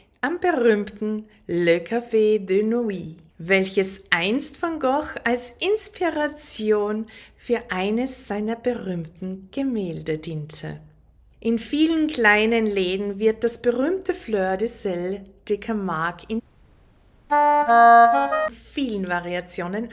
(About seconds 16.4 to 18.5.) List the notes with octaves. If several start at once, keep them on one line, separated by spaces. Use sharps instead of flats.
D4
A#3
C#4
D#5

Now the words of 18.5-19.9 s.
vielen Variationen